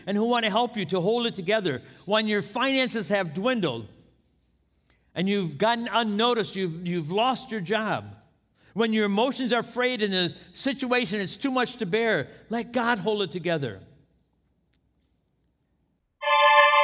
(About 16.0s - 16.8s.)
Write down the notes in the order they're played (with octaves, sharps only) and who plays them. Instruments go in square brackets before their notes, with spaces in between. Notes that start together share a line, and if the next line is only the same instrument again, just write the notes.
[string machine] D5 A5 C6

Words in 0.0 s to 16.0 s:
and who want to help you to hold it together. When your finances have dwindled and you've gotten unnoticed, you've, you've lost your job, when your emotions are frayed and the situation is too much to bear, let God hold it together.